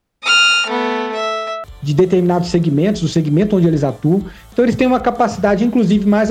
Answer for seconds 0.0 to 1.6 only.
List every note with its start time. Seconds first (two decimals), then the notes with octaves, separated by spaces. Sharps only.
0.23 D#6 F6
0.66 A3 B3
1.14 E5